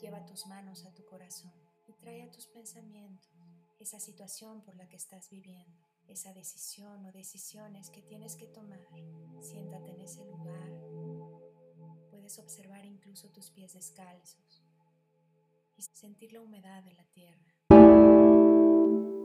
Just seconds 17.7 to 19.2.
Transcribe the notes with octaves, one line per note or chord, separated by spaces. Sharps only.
A3 E4 G4 D5 G#5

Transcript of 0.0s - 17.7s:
Lleva tus manos a tu corazón y trae a tus pensamientos esa situación por la que estás viviendo, esa decisión o decisiones que tienes que tomar. Siéntate en ese lugar. Puedes observar incluso tus pies descalzos sentir la humedad de la tierra.